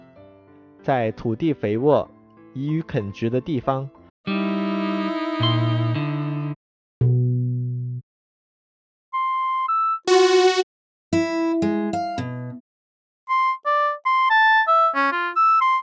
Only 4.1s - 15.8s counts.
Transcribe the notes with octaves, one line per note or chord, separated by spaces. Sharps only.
G3 D#4 E4
A#2 C6
D3
B2
C6
E6
F4 F#4
E4
G#3
F5
B2
C6
D5
C6
A5
E5
C#4
F4
E6
C6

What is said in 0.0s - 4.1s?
在土地肥沃、宜于垦殖的地方，